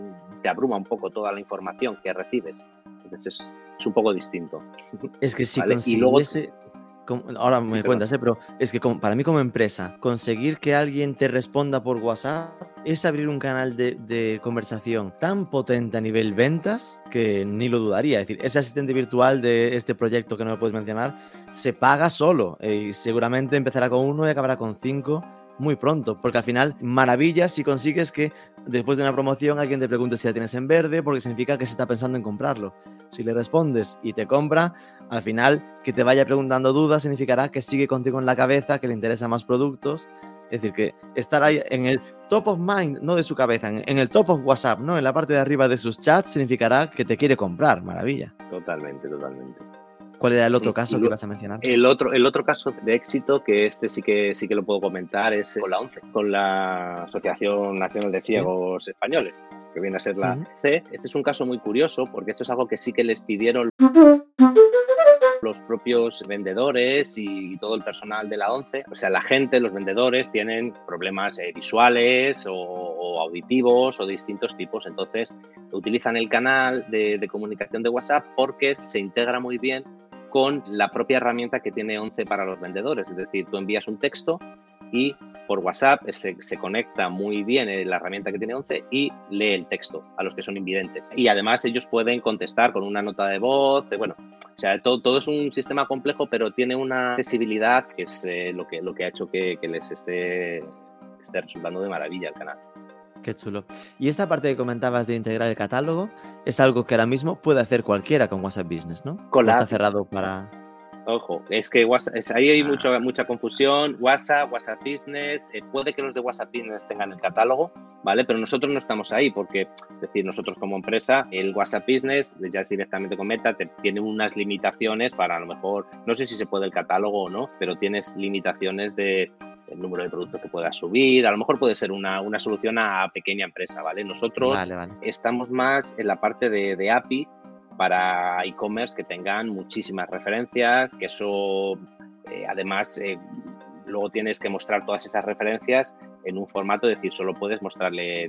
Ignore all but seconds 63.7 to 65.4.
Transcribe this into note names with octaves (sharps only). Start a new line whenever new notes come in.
C4
E4
D4
C4
A4
B4
C5
E5
D5
C5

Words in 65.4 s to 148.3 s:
los propios vendedores y todo el personal de la ONCE. O sea, la gente, los vendedores, tienen problemas eh, visuales o, o, auditivos o distintos tipos. Entonces, utilizan el canal de, de comunicación de WhatsApp porque se integra muy bien con la propia herramienta que tiene 11 para los vendedores. Es decir, tú envías un texto y por WhatsApp se, conecta muy bien la herramienta que tiene 11 y lee el texto a los que son invidentes. Y además ellos pueden contestar con una nota de voz, bueno, o sea, todo, es un sistema complejo, pero tiene una accesibilidad que es eh, lo, que, lo que ha hecho que, que les esté, esté resultando de maravilla el canal. Qué chulo. Y esta parte que comentabas de integrar el catálogo es algo que ahora mismo puede hacer cualquiera con WhatsApp Business, ¿no? Con la está cerrado para. Ojo, es que WhatsApp, es, ahí hay Ah. mucho, mucha confusión. WhatsApp, WhatsApp Business, eh, puede que los de WhatsApp Business tengan el catálogo, ¿vale? Pero nosotros no estamos ahí porque, es decir, nosotros como empresa, el WhatsApp Business ya es directamente con Meta, te, tiene unas limitaciones para a lo mejor, no sé si se puede el catálogo o no, pero tienes limitaciones de el número de productos que puedas subir, a lo mejor puede ser una, una solución a pequeña empresa, ¿vale? Nosotros Vale, vale. estamos más en la parte de, de API para e-commerce que tengan muchísimas referencias, que eso eh, además eh, luego tienes que mostrar todas esas referencias en un formato, es decir, solo puedes mostrarle